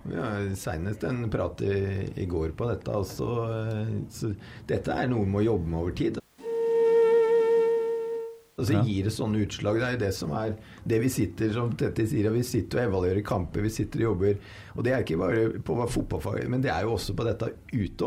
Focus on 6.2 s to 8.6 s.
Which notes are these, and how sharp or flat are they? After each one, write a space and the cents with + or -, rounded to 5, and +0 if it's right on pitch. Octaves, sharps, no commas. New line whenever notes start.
A#4 -30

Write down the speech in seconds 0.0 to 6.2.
Vi har senest en prat i, i går på dette. Altså, eh, så dette er noe vi må jobbe med over tid.